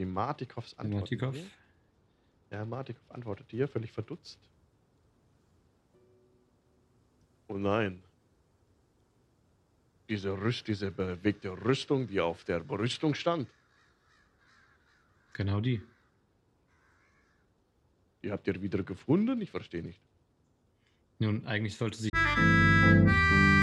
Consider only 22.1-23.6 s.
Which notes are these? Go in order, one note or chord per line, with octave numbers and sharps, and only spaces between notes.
G1 E4
D4
G2 E3 A3 C4 E4
G1
G2 E3 A3 C4
E2 G4
D3 G3 D4